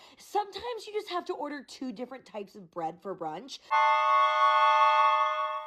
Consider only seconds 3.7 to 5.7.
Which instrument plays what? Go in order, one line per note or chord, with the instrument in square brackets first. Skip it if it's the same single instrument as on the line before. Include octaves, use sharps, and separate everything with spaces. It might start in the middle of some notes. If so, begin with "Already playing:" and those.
[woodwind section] D#5 F#5 A5 C6 C#6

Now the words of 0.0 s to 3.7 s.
Sometimes you just have to order two different types of bread for brunch.